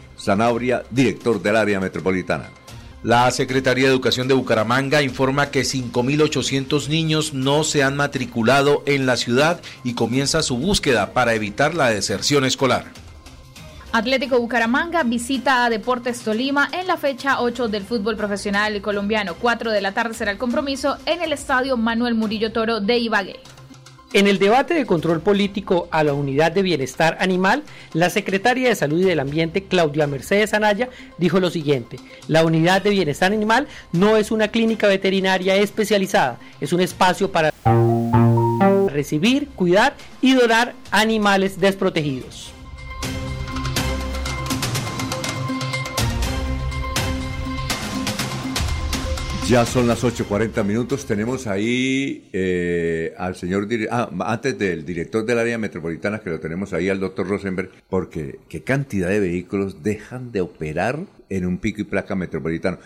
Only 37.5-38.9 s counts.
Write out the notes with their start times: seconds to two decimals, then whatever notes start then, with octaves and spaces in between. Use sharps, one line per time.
37.65 A#2 G5
37.89 F5
38.13 A#2 A5
38.37 A#5
38.60 G3 G5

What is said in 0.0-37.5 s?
Zanabria, director del área metropolitana. La Secretaría de Educación de Bucaramanga informa que 5.800 niños no se han matriculado en la ciudad y comienza su búsqueda para evitar la deserción escolar. Atlético Bucaramanga visita a Deportes Tolima en la fecha 8 del fútbol profesional colombiano. 4 de la tarde será el compromiso en el estadio Manuel Murillo Toro de Ibagué. En el debate de control político a la unidad de bienestar animal, la secretaria de Salud y del Ambiente, Claudia Mercedes Anaya, dijo lo siguiente, la unidad de bienestar animal no es una clínica veterinaria especializada, es un espacio para